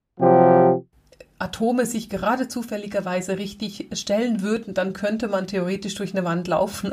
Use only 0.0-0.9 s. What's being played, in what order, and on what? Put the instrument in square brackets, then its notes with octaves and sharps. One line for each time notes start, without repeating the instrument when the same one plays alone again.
[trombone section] C3 F3 F#3 G4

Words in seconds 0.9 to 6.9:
Atome sich gerade zufälligerweise richtig stellen würden, dann könnte man theoretisch durch eine Wand laufen,